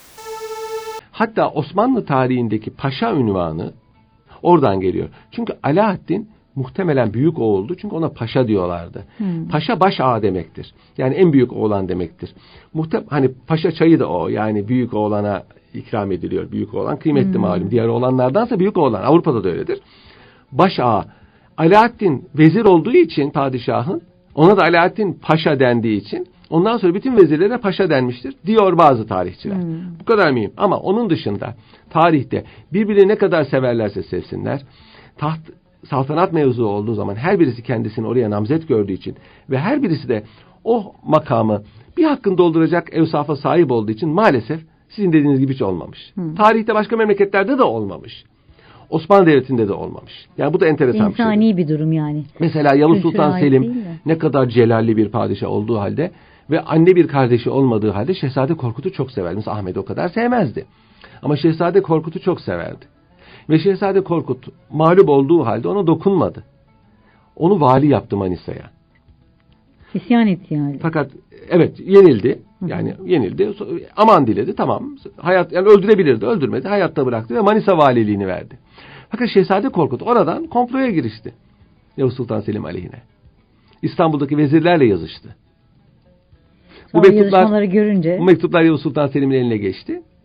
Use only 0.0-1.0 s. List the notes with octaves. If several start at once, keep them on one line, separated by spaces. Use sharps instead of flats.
A4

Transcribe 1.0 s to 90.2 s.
Hatta Osmanlı tarihindeki paşa ünvanı oradan geliyor. Çünkü Alaaddin muhtemelen büyük oğuldu. Çünkü ona paşa diyorlardı. Hmm. Paşa baş ağa demektir. Yani en büyük oğlan demektir. Muhtem hani paşa çayı da o. Yani büyük oğlana ikram ediliyor. Büyük oğlan kıymetli Hmm. malum. Diğer oğlanlardansa büyük oğlan. Avrupa'da da öyledir. Baş ağa. Alaaddin vezir olduğu için padişahın ona da Alaaddin paşa dendiği için ondan sonra bütün vezirlere paşa denmiştir diyor bazı tarihçiler. Hmm. Bu kadar mühim. Ama onun dışında tarihte birbirini ne kadar severlerse sevsinler taht saltanat mevzu olduğu zaman her birisi kendisini oraya namzet gördüğü için ve her birisi de o makamı bir hakkın dolduracak evsafa sahip olduğu için maalesef sizin dediğiniz gibi hiç olmamış. Hmm. Tarihte başka memleketlerde de olmamış. Osmanlı Devleti'nde de olmamış. Yani bu da enteresan bir şey. İnsani bir durum yani. Mesela Yavuz Kültüre Sultan Selim ne kadar celalli bir padişah olduğu halde ve anne bir kardeşi olmadığı halde Şehzade Korkut'u çok severdi. Mesela Ahmet'i o kadar sevmezdi. Ama Şehzade Korkut'u çok severdi. Ve Şehzade Korkut mağlup olduğu halde ona dokunmadı. Onu vali yaptı Manisa'ya. İsyan etti yani. Fakat evet yenildi. Yani yenildi. Aman diledi tamam. Hayat yani öldürebilirdi, öldürmedi. Hayatta bıraktı ve Manisa valiliğini verdi. Fakat Şehzade Korkut oradan komploya girişti. Yavuz Sultan Selim aleyhine. İstanbul'daki vezirlerle yazıştı. Sonra bu yazışmaları görünce... Bu mektuplar Yavuz Sultan Selim'in eline geçti.